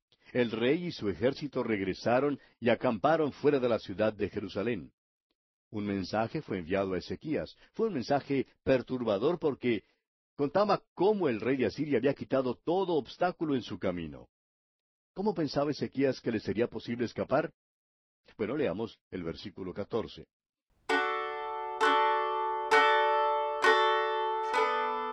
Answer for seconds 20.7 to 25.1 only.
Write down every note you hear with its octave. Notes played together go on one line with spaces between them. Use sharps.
D4 F#4 A4
D4 F#4 A4
D4 F#4 A4
D4 F#4 A4
B3 D4 A4